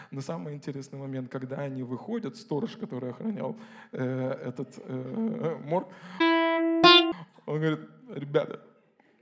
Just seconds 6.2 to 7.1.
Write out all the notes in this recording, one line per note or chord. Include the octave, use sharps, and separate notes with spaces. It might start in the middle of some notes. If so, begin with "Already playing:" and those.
Already playing: E4
F4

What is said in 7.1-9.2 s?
он говорит, ребята,